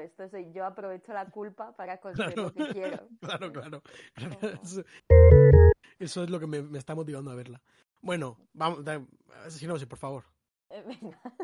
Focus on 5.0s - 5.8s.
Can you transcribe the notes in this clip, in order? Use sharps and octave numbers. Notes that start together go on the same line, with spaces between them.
E2 A#4 C5
C#3 A4 B4
E2 G#4 A#4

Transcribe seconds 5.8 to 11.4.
eso es lo que me, me está motivando a verla. Bueno, vamos, da- por favor. Eh, Venga,